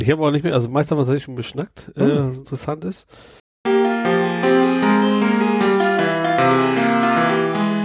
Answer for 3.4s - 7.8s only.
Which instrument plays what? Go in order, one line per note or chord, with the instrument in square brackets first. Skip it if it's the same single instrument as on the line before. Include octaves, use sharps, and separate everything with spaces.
[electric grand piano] A#3 [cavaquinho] G4
[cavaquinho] F4
[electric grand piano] F3 [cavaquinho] G4
[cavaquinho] G#4
[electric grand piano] C4 [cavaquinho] G4
[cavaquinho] G#4
[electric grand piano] G#3 [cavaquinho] A#4
[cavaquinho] C5
[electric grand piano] A#3 [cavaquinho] A#4
[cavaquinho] G#4
[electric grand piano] G3 [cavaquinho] G4
[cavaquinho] F4
[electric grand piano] E3 [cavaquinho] E4
[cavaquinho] F4
[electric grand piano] C3
[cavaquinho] G#4
[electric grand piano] A#3 [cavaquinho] F4
[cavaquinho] F4
[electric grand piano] E3
[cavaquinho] G4
[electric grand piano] G#3 [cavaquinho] G#4